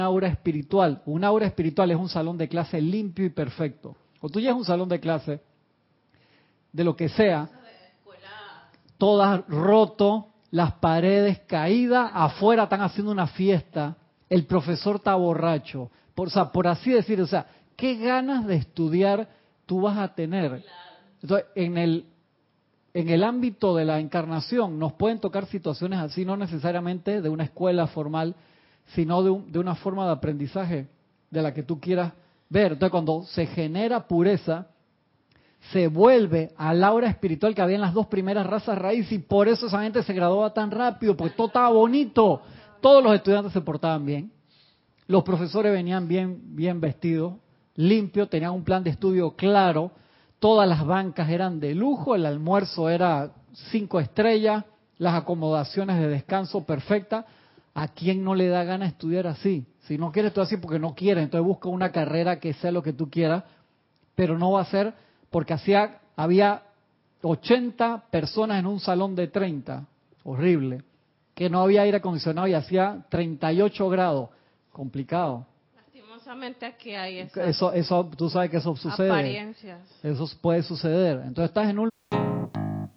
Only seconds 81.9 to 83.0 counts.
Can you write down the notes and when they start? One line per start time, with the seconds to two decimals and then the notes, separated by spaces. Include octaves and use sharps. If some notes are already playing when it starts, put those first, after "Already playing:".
82.12 A#1 C#3 G#3 C4 A#5
82.55 G#1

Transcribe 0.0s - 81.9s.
aura espiritual. Un aura espiritual es un salón de clase limpio y perfecto. O tú ya es un salón de clase de lo que sea, todas roto, las paredes caídas, afuera están haciendo una fiesta, el profesor está borracho, por, o sea, por así decir, o sea, ¿qué ganas de estudiar tú vas a tener? Entonces, en el, en el ámbito de la encarnación nos pueden tocar situaciones así, no necesariamente de una escuela formal, sino de, de una forma de aprendizaje de la que tú quieras ver. Entonces, cuando se genera pureza, se vuelve a la aura espiritual que había en las dos primeras razas raíz y por eso esa gente se graduaba tan rápido, porque todo estaba bonito, todos los estudiantes se portaban bien, los profesores venían bien, bien vestidos, limpios, tenían un plan de estudio claro, todas las bancas eran de lujo, el almuerzo era cinco estrellas, las acomodaciones de descanso perfectas. ¿A quién no le da gana estudiar así? Si no quieres estudiar así porque no quieres, entonces busca una carrera que sea lo que tú quieras, pero no va a ser porque hacía, había 80 personas en un salón de 30, horrible, que no había aire acondicionado y hacía 38 grados, complicado. Lastimosamente aquí hay eso. Eso, tú sabes que eso sucede. Apariencias. Eso puede suceder. Entonces estás en un